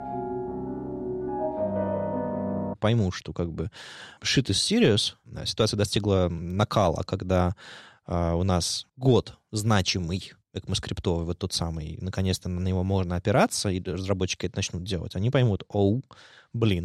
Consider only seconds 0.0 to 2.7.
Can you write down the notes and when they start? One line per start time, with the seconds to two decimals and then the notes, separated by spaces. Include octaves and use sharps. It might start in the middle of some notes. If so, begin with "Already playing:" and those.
Already playing: C2 F5 G#5
0.11 B2
0.29 B2
0.47 C2
0.66 D4
0.84 B2
1.02 B2
1.21 D4
1.28 G#5
1.39 D#4 D#5 G5
1.57 G2 C5 D#5
1.76 D#4 B4 D5
1.94 D#3 B4
2.12 B3
2.32 G2
2.50 D#3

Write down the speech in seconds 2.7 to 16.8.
поймут, что как бы shit is serious, да, ситуация достигла накала, когда а, у нас год значимый ECMAScript, вот тот самый, наконец-то на него можно опираться, и разработчики это начнут делать, они поймут, оу, блин,